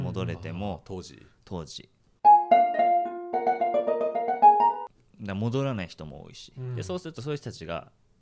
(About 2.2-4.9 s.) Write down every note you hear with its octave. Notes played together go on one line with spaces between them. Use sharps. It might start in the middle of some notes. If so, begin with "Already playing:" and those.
F4 G#5
D4 F5
D#5
F4 F5
F4
A#4 F#5
F#5
F4 F5
D5
A#4 D#5
D#5
A#4 F5
F#5
G#4 G#5
A#5
B4